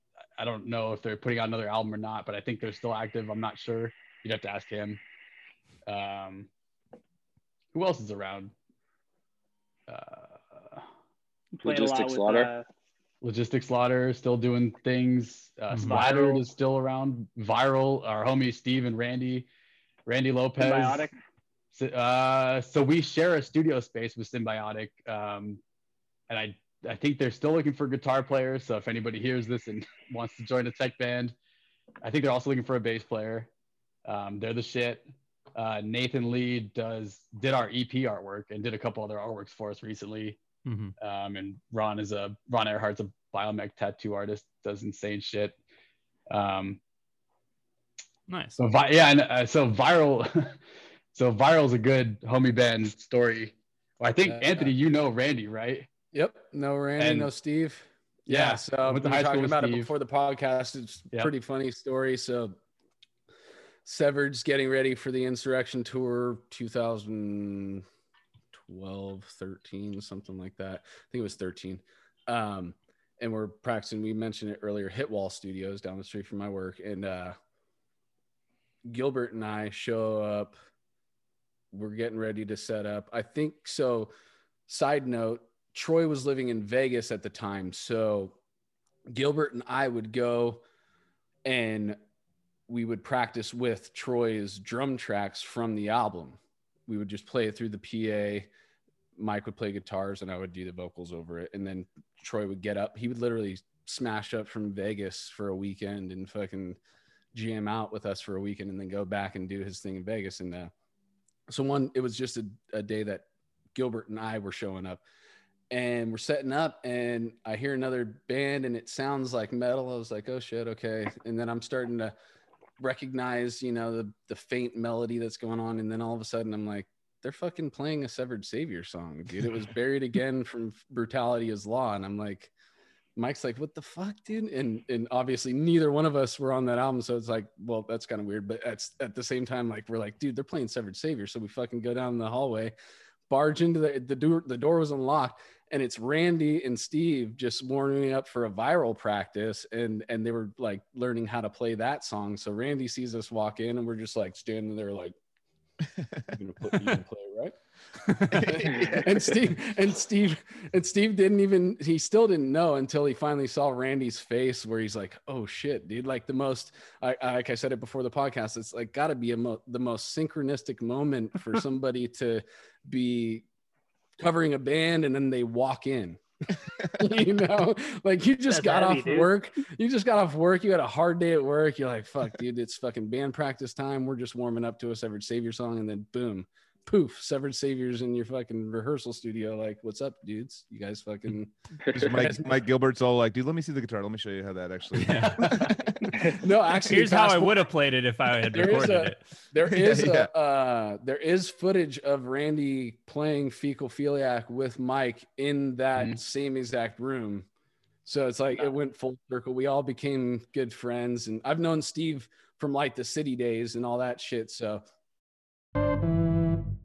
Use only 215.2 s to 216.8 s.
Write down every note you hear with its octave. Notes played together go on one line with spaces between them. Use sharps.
G1 G#2 D4 C5
E3